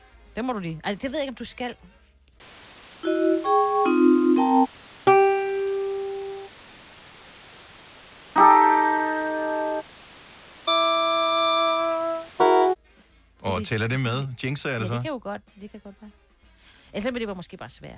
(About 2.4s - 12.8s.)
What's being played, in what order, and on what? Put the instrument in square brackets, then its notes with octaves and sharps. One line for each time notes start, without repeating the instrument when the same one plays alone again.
[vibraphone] E4 F#4 D#5
G#4 G5 C#6
C4 D#4 F4
C4 A#4 G5 A5 A#5
[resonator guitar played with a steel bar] G4
[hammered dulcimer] D#4 G4 A4
[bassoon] E4 [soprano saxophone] D6
[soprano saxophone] E4 [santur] F#4 G#4 [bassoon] A#4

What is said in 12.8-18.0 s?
Og tæller det med? Jinxer er det ja, så? det kan jo godt, det kan godt være. Ellers vil det var måske bare svært.